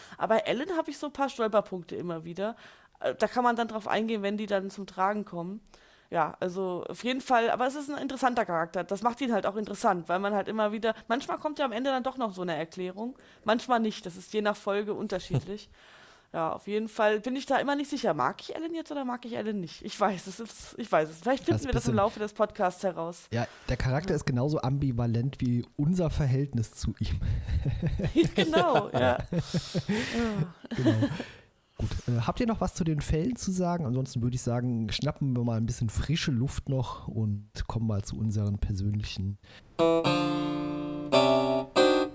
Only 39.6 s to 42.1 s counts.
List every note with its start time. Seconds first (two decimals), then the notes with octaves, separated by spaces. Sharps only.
39.79 E3
40.05 D3 F3
41.12 C3 C#4 D5 E5
41.76 D#3 D4 F#4 C5